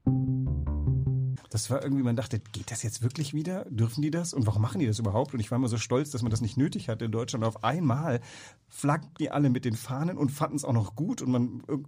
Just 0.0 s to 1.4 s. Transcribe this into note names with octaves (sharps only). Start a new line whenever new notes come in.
C3 C4
C3
D2
D2
C3
C3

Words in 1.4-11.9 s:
Das war irgendwie, man dachte, geht das jetzt wirklich wieder? Dürfen die das? Und warum machen die das überhaupt? Und ich war immer so stolz, dass man das nicht nötig hatte in Deutschland. Auf einmal flaggten die alle mit den Fahnen und fanden es auch noch gut und man ir-